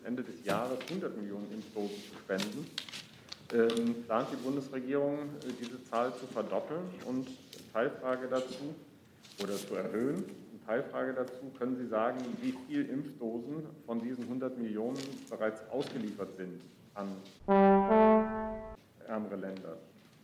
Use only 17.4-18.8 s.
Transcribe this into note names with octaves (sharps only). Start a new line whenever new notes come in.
G3
A3